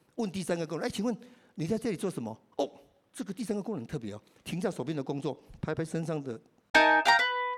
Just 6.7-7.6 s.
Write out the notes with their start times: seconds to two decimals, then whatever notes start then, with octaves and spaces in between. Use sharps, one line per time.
6.75 D#4 A#4 G#5 A5
7.05 F5 G5 A#5
7.19 B4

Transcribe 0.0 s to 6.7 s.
问第三个工人：“哎，请问你在这里做什么？”哦，这个第三个工人特别哦，停下手边的工作，拍拍身上的